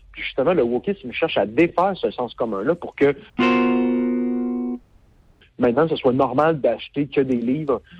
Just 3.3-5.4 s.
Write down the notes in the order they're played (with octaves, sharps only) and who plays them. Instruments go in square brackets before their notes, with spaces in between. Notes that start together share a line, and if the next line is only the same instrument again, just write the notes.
[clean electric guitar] B3 F4 F#4 A#4 C5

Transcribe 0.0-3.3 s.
Puis justement, le wokisme cherche à défaire ce sens commun-là pour que